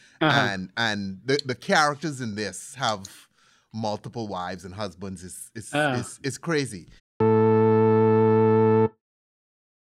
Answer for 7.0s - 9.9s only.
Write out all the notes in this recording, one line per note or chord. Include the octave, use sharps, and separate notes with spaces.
A2 A4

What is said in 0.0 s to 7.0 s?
uh-huh. and and the the characters in this have multiple wives and husbands is is uh, is, is, crazy.